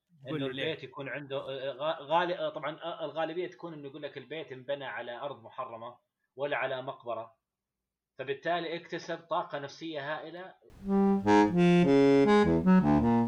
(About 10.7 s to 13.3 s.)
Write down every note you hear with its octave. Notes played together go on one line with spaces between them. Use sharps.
G3
G#2
F3
C#3
G#3
E2
F#3
D2
A#2